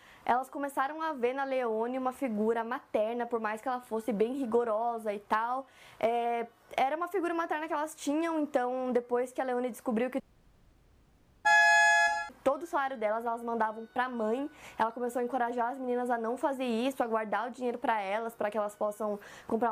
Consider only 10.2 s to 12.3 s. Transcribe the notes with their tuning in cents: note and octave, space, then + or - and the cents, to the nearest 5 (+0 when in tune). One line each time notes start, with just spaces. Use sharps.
F5 -30 G#5 +30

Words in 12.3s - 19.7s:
todo o salário delas elas mandavam para a mãe, ela começou a encorajar as meninas a não fazer isso, a guardar o dinheiro para elas, para que elas possam comprar